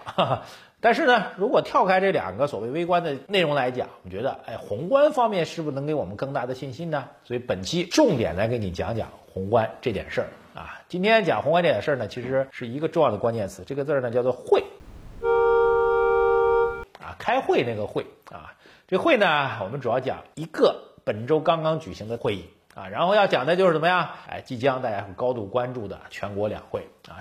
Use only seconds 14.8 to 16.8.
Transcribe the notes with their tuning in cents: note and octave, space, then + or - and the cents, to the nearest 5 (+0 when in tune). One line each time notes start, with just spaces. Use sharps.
G4 +0 A#4 +0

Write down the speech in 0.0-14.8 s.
哈哈。但是呢，如果跳开这两个所谓微观的内容来讲，我觉得，哎，宏观方面是不是能给我们更大的信心呢？所以本期重点来给你讲讲宏观这点事儿啊。今天讲宏观这点事儿呢，其实是一个重要的关键词，这个字呢叫做会